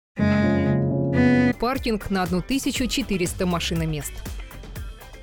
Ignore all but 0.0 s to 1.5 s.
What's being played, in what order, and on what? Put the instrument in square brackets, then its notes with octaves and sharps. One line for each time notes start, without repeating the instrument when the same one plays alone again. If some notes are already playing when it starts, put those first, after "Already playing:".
[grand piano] F#1 [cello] G#3
[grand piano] F2 C#3
F#1
F2 C#3
[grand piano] F#1 [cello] B3